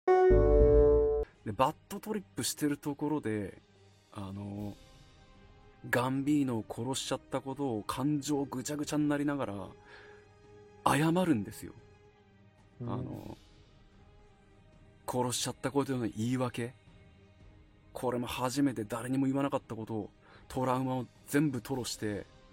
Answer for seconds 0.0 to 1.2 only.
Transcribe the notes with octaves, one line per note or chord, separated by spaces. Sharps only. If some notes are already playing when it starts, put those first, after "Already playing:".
F#4
G#1 D3
A#1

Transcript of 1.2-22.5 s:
で、バッドトリップしてるところで、あのーガンビーノを殺しちゃったことを感情ぐちゃぐちゃになりながら、謝るんですよ。ーあの、殺しちゃったことへの言い訳。これも初めて誰にも言わなかったことを、トラウマを全部吐露して、